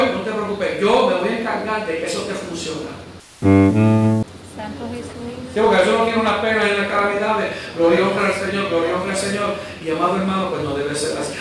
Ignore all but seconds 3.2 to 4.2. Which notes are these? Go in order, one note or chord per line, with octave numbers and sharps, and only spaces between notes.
G2
A2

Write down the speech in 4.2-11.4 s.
Santo Jesús. Sí, porque eso no tiene una pena y una calamidades. Gloria al Señor, gloria al Señor. Y amado hermano, pues no debe ser así.